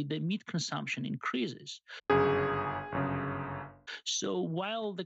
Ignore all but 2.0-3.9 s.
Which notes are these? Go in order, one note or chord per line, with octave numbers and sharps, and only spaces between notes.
G1 F#2 C#3 G#4
G1 F#2 C#3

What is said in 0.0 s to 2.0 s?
the meat consumption increases.